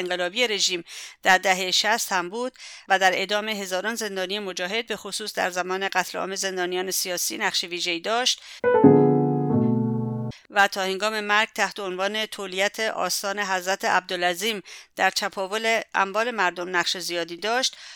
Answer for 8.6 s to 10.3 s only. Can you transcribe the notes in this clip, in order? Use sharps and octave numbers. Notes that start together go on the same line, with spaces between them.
B4
A4
D3 F3 B3 G#4
B2 A3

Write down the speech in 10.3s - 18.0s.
و تا هنگام مرگ تحت عنوان تولیت آستان حضرت عبدالعظیم در چپاول اموال مردم نقش زیادی داشت